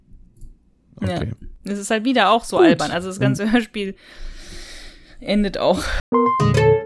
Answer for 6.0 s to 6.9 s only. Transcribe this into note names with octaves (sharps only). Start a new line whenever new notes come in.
B3 A#4 C6
C6
E2 A#2 D3 G#3
C#4 A4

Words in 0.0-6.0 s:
Okay. Ja. Es ist halt wieder auch so Gut. albern. Also das ganze Hörspiel endet auch,